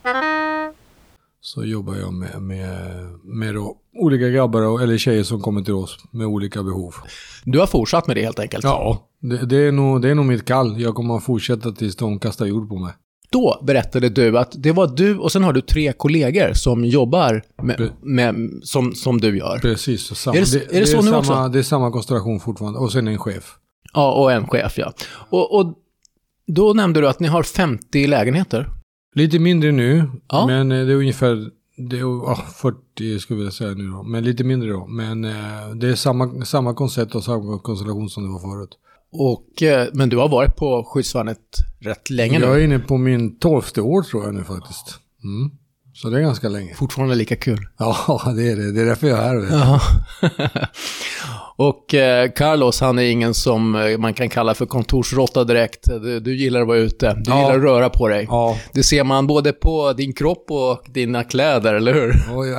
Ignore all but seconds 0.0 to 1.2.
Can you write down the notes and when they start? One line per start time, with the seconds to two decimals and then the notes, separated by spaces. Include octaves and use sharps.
0.06 B3
0.13 C4
0.21 D#4